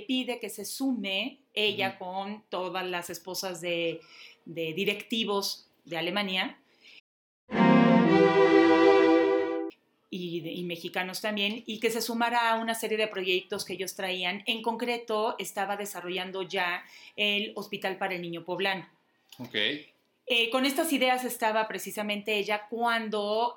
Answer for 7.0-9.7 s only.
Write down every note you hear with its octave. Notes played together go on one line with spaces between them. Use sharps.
E3 F#3 G3 A#3 C4
E4 G4 B4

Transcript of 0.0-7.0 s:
pide que se sume ella con todas las esposas de, de directivos de Alemania